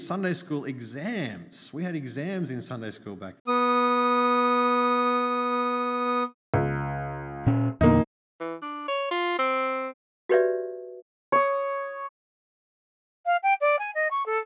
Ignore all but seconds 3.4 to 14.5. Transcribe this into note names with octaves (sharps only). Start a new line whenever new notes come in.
B3 D#6
C#2
A#2 C#4
E2 A#2 D3 A#3 D#4
E3
D4
C#5
F4
C4
F#4 G4 B4 C#5 D5 E5
C#5 D#6
F5
G5
D5
G#5
D#5
C#6
A4